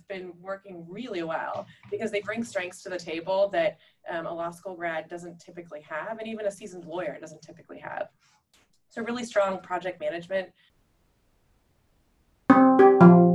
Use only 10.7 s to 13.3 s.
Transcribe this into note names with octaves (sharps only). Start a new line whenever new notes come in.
C4
G4
F3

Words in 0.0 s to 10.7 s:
been working really well because they bring strengths to the table that um, a law school grad doesn't typically have, and even a seasoned lawyer doesn't typically have. So, really strong project management